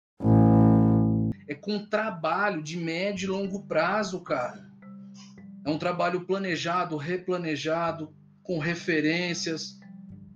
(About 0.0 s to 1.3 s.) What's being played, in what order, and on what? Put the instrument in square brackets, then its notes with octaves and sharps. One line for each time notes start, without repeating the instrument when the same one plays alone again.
[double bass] A1